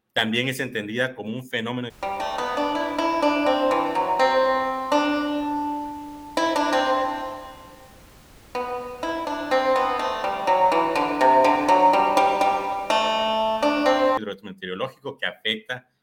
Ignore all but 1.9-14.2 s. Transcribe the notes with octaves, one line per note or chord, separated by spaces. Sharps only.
G3
A3
B3
D4
E4
E4
D4
C4
E3
F#3
C4
D4
E4
D4
C4
B3
E4
D4
C4
B3
A3
G3
F#3
E3
D3
C3
D3
F#3
G3
G3
G3
A3
D4
C4